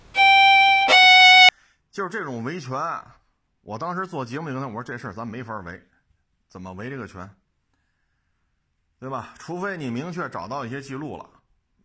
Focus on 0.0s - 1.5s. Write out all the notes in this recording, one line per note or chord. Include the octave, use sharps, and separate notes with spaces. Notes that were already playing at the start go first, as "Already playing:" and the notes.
G5
F#5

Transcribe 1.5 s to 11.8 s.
就是这种维权，我当时做节目就跟他我说这事儿咱没法维，怎么维这个权？对吧？除非你明确找到一些记录了。